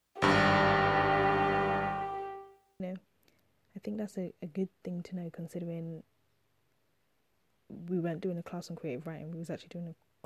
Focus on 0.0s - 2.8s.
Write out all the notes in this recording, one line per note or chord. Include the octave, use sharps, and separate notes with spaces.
G#1 G2 G4